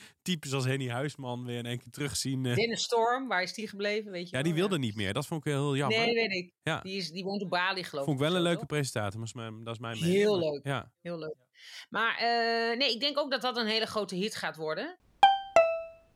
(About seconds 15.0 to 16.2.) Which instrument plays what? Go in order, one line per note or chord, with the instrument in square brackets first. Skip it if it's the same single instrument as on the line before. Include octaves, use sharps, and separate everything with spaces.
[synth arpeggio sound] G5
E5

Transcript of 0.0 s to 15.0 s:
types als Henny Huisman weer in één keer terugzien? eh? Dennis Storm, waar is die gebleven? Weet je ja, die wilde niet meer. Dat vond ik heel jammer. Nee, weet ik. Ja. Die, is, die woont op Bali, geloof vond ik wel een leuke toch? presentator, maar dat is mijn, dat is mijn mening. Heel leuk. Ja. Heel leuk. Maar eh, nee, ik denk ook dat dat een hele grote hit gaat worden.